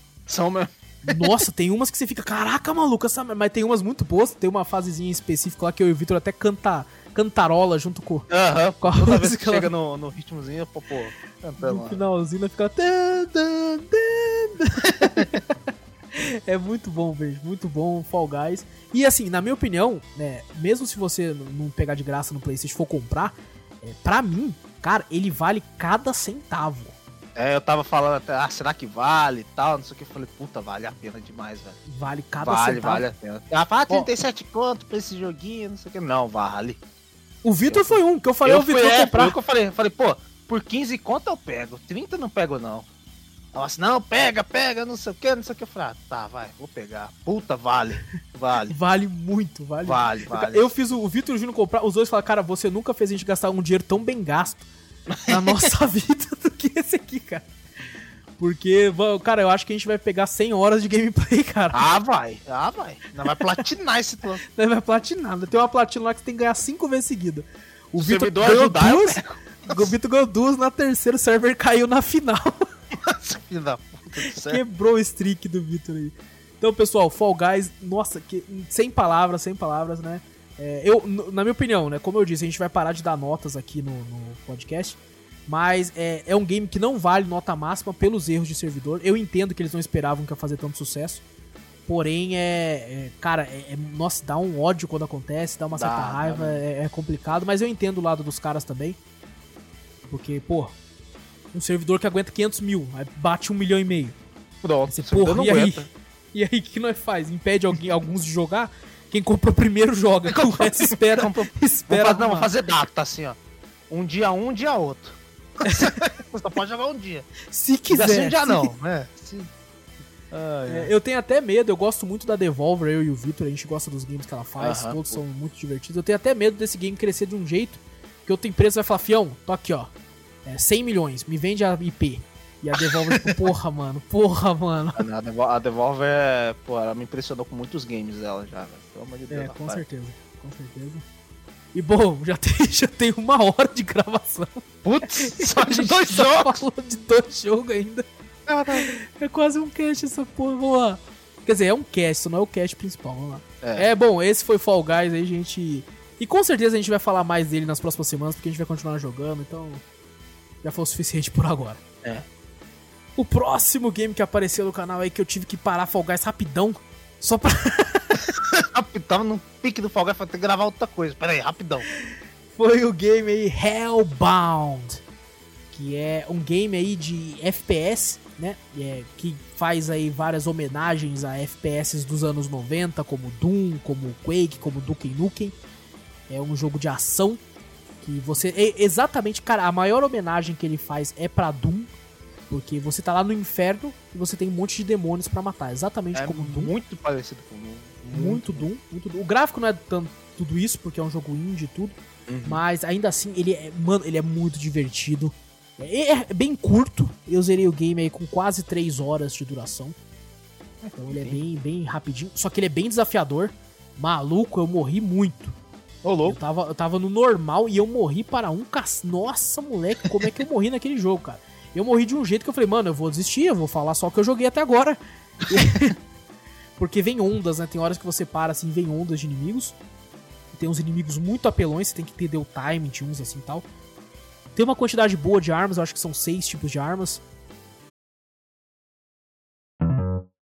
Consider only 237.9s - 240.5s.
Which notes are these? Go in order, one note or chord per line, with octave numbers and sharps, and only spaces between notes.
E2
C3
F#2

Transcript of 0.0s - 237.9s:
São mesmo. Nossa, tem umas que você fica, caraca, maluco, essa... mas tem umas muito boas. Tem uma fasezinha específica lá que eu e o Victor até canta, cantarola junto com, uhum. com a Toda vez que chega no, no ritmozinho, pô, pô, cantando. No finalzinho fica. é muito bom, velho. Muito bom Fall Guys. E assim, na minha opinião, né, mesmo se você não pegar de graça no PlayStation for comprar, é, pra mim, cara, ele vale cada centavo. É, eu tava falando até, ah, será que vale e tal, não sei o que. Eu falei, puta, vale a pena demais, velho. Vale cada vale, centavo. Vale, vale a pena. Ah, fala 37 oh. conto pra esse joguinho, não sei o que. Não, vale. O Vitor foi um, que eu falei, eu o Vitor é, comprar. Foi que eu falei, eu falei, pô, por 15 conto eu pego, 30 não pego não. Ela assim, não, pega, pega, não sei o que, não sei o que. Eu falei, ah, tá, vai, vou pegar. Puta, vale, vale. vale muito, vale. Vale, vale. Eu fiz o, o Vitor e o Júnior comprar, os dois falaram, cara, você nunca fez a gente gastar um dinheiro tão bem gasto na nossa vida do que esse aqui, cara. Porque, cara, eu acho que a gente vai pegar 100 horas de gameplay, cara. Ah, vai. Ah, vai. Não vai platinar esse plano. Não vai platinar. Tem uma platina lá que você tem que ganhar 5 vezes seguida. O Vitor ganhou duas. O Vitor ganhou duas na terceira, o server caiu na final. Nossa, filho da puta Quebrou o streak do Vitor aí. Então, pessoal, Fall Guys, nossa, que, sem palavras, sem palavras, né? É, eu, na minha opinião, né? Como eu disse, a gente vai parar de dar notas aqui no, no podcast. Mas é, é, um game que não vale nota máxima pelos erros de servidor. Eu entendo que eles não esperavam que ia fazer tanto sucesso. Porém, é. é cara, é, é, nossa, dá um ódio quando acontece, dá uma dá, certa raiva, é, é, complicado. Mas eu entendo o lado dos caras também. Porque, pô, um servidor que aguenta 500 mil, aí bate um milhão e meio. Pronto, você, porra, e aí? E aí, o que nós faz? Impede alguém, alguns de jogar? Quem comprou primeiro joga, o resto espera. espera vamos fazer, não, vamos fazer data assim, ó. Um dia um, um dia outro. Só pode jogar um dia. Se quiser. Se um dia não, né? Se... Ah, é. Eu tenho até medo, eu gosto muito da Devolver, eu e o Victor, a gente gosta dos games que ela faz, todos pô. são muito divertidos. Eu tenho até medo desse game crescer de um jeito que outra empresa vai falar, fião, tô aqui, ó. É, 100 milhões, me vende a IP. E a Devolver, tipo, porra, mano, porra, mano. A Devolver, a Devolver, é, pô, ela me impressionou com muitos games dela já, pelo amor de Deus. É, com certeza, com certeza. E bom, já tem, já tem uma hora de gravação. Putz, só de dois jogos? falando de dois jogos ainda. É quase um cast essa porra, vamos lá. Quer dizer, é um cast, isso não é o cast principal, vamos lá. É. é, bom, esse foi Fall Guys aí, gente. E com certeza a gente vai falar mais dele nas próximas semanas, porque a gente vai continuar jogando, então. Já foi o suficiente por agora. É. O próximo game que apareceu no canal aí que eu tive que parar Fall Guys rapidão. Só pra. Tava no pique do Fall Guys pra ter que gravar outra coisa. Pera aí, rapidão. Foi o game aí Hellbound. Que é um game aí de FPS, né? É, que faz aí várias homenagens a FPS dos anos 90, como Doom, como Quake, como Duke Nukem. É um jogo de ação que você é exatamente, cara, a maior homenagem que ele faz é para Doom, porque você tá lá no inferno e você tem um monte de demônios para matar, exatamente é como Doom. Muito parecido com Doom. Muito, muito Doom, muito Doom. O gráfico não é tanto tudo isso, porque é um jogo indie e tudo, uhum. mas ainda assim ele é, mano, ele é muito divertido. É, é, bem curto. Eu zerei o game aí com quase 3 horas de duração. Então ele é bem, bem rapidinho. Só que ele é bem desafiador. Maluco, eu morri muito. Ô, louco. Eu tava, eu tava no normal e eu morri para um cas... Nossa, moleque, como é que eu morri naquele jogo, cara? Eu morri de um jeito que eu falei, mano, eu vou desistir, eu vou falar só o que eu joguei até agora. Porque vem ondas, né? Tem horas que você para assim, vem ondas de inimigos. Tem uns inimigos muito apelões, você tem que entender o timing de uns assim e tal. Tem uma quantidade boa de armas, eu acho que são seis tipos de armas.